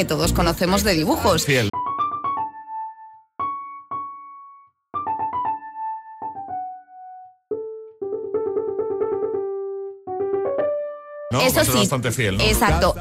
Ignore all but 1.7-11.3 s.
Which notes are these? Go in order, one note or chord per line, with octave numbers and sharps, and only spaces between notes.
B5
C#6
D6
D6
C#6
A5
C#6
C#6
D6
A5
A5
B5
A5
A5
G5
F#5
A4
G4
A4
G4
A4
G4
A4
G4
A4
G4
A4
G4
A4
G4
F#4
G4
G4
C#5
D5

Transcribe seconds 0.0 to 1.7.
todos conocemos de dibujos. Fiel,